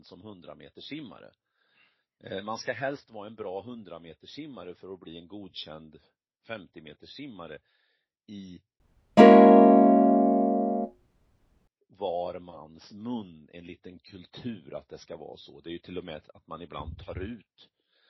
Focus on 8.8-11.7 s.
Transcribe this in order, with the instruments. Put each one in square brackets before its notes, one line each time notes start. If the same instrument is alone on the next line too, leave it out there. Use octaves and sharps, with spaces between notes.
[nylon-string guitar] G#3 A#3 C#4 E4 F#4 A#4